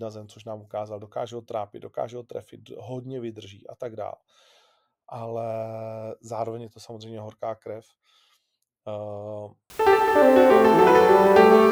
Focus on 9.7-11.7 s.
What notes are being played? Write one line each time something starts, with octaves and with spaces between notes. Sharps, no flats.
A4
G4
A4
A4
D4
C4
F#4
A3 G4
A4
E3
F#3 A4
B4
A4
G3
A3 G4
A3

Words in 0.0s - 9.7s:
na zem, což nám ukázal, dokáže ho trápit, dokáže ho trefit, hodně vydrží a tak dále. Ale zároveň je to samozřejmě horká krev. Uh,